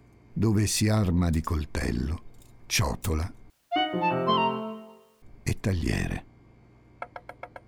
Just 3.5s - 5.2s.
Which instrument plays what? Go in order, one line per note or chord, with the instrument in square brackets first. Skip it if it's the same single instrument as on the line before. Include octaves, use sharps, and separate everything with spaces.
[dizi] F5
[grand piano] D#4 [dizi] F#5
[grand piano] F3
[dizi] A5
[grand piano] C3
[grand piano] A3 [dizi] C6
[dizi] A#5